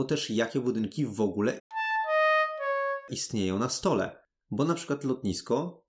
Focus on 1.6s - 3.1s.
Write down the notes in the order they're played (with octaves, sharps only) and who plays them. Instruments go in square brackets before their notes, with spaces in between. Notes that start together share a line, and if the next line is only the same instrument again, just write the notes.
[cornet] A5
D#5
C#5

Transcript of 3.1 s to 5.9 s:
istnieją na stole. Bo na przykład lotnisko